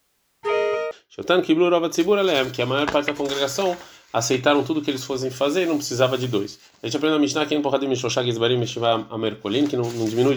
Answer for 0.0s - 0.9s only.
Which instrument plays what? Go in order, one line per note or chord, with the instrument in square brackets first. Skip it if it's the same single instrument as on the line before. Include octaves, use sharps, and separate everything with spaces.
[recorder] G#4 [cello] A#4 D#5